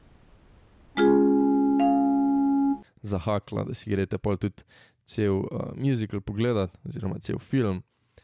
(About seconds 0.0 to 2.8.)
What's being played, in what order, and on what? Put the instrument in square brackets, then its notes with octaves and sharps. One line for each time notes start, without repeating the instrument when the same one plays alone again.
[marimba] G#3 F4 G#4 [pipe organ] C#4
[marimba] F5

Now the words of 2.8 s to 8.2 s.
za hakla, da si greste pa tudi cel uh, musical pogledati, oziroma cel film.